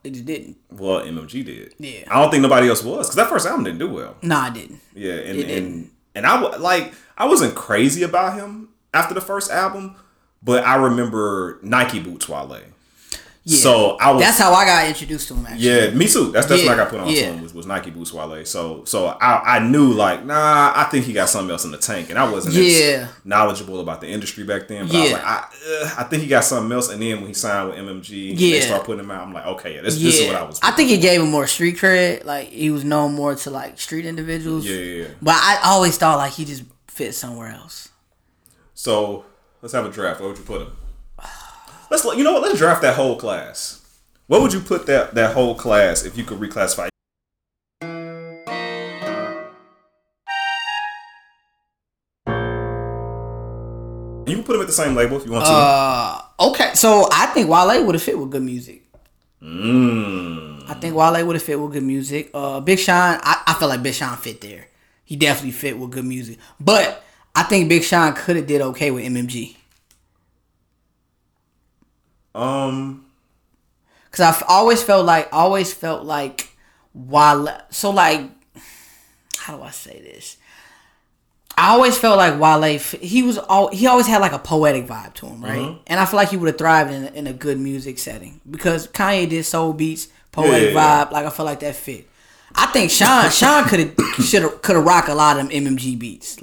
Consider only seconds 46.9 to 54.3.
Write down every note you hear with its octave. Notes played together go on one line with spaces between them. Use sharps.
E3 C7
F3 A#3 D#4 C#6 A#6 B6
A2 F#3 D#5
G5 A#5
G#5
A#1 A#3 C#5 G6 A6